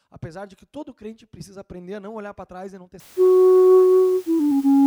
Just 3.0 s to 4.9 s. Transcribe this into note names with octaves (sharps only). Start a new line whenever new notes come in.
F#4
E4
D4
C#4
C#4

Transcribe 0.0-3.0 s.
Apesar de que todo crente precisa aprender a não olhar para trás e não ter